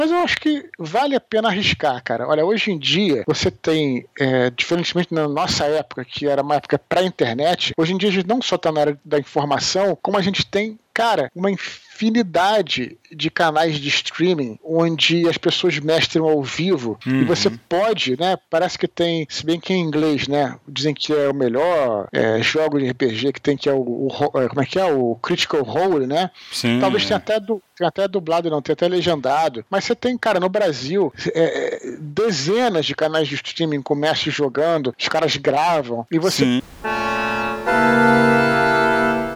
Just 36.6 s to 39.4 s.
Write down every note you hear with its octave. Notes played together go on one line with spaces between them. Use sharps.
A#2 A3 C#4
C#3 A#3 E4 G4 A4 B4 F5 A5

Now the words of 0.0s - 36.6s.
Mas eu acho que vale a pena arriscar, cara. Olha, hoje em dia, você tem, é, diferentemente na nossa época, que era uma época pré-internet, hoje em dia a gente não só está na área da informação, como a gente tem cara, uma infinidade de canais de streaming onde as pessoas mestram ao vivo uhum. e você pode, né? Parece que tem, se bem que em inglês, né? Dizem que é o melhor é, jogo de RPG que tem que é o, o, é, como é que é o Critical Role, né? Sim. Talvez tenha até do, tenha até dublado, não, tem até legendado. Mas você tem, cara, no Brasil, é, é dezenas de canais de streaming com mestres jogando, os caras gravam e você Sim.